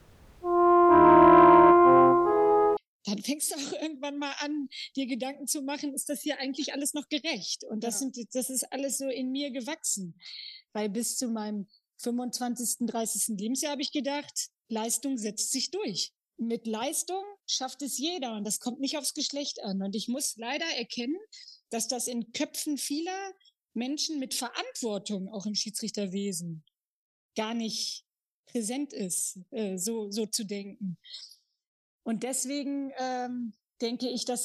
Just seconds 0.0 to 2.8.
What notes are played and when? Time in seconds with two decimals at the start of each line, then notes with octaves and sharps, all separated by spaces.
0.44 F4
0.89 E2 D#4 E4
1.85 C3 C4
2.25 E3 G#4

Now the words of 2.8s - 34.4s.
dann fängst du auch irgendwann mal an, dir Gedanken zu machen, ist das hier eigentlich alles noch gerecht? Und das ja. sind, das ist alles so in mir gewachsen. Weil bis zu meinem 25., 30. Lebensjahr habe ich gedacht, Leistung setzt sich durch. Mit Leistung schafft es jeder und das kommt nicht aufs Geschlecht an. Und ich muss leider erkennen, dass das in Köpfen vieler Menschen mit Verantwortung auch im Schiedsrichterwesen gar nicht präsent ist, äh, so, so zu denken. Und deswegen ähm, denke ich, dass